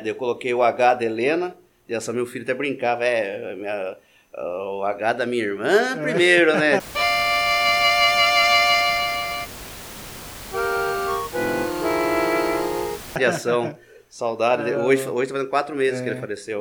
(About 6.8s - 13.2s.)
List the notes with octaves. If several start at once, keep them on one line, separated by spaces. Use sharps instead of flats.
D5 F5
G4 A#4 F5 G5
A#4 C#6
A2 C3 D#3 F3 B4 G#5
E4 G#4 A#4